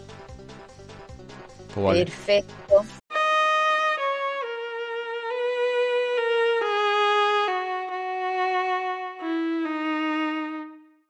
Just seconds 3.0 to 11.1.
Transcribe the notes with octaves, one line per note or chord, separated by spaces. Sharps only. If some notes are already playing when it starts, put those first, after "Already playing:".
D#5
C#5
A#4
B4
A#4
G#4
F#4
F#4
E4
D#4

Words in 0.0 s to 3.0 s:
Pues vale. Perfecto.